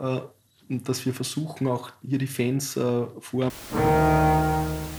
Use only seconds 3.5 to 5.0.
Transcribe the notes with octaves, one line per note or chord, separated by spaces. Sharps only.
D2 D#3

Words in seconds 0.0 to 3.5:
äh, dass wir versuchen, auch hier die Fans äh, vorher